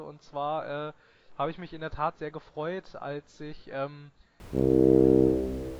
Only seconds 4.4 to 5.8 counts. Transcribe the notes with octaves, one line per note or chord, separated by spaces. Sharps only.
C2